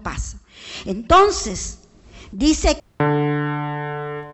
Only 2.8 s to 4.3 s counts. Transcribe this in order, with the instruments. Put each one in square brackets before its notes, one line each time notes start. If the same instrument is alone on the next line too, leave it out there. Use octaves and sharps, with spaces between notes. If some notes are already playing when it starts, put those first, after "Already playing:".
[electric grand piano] D3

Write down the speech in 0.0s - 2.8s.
pasa. Entonces, dice